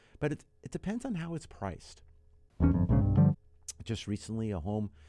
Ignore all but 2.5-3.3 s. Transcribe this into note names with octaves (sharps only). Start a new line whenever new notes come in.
E1 B1 E2 C#4
G1 F2
A#1 G#2 C#3
B1 G2
G2 D3 F3 G3